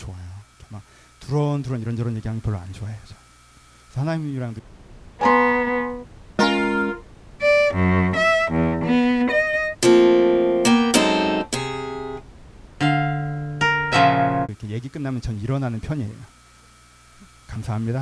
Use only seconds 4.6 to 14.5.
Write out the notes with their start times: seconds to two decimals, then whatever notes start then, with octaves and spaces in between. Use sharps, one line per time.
5.21 B3 G#5 A#5 C6
6.39 G#3 C#4 F4 A#4
7.42 D5
7.74 F#2
8.16 E5
8.51 E2
8.84 B3
9.30 D#5
9.83 F3 A3 A#3 C4
10.65 A#3 B3 G5
10.94 F#2 G#3 C4 D#4 A4
11.53 C3 G#4
12.81 D3 F5
13.61 A#4
13.92 A#2 C#3 F3 F#4 E5 G#5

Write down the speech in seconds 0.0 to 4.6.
좋아요. 막 두런두런 이런저런 얘기하면 별로 안 좋아해요. 저. 하나님이랑도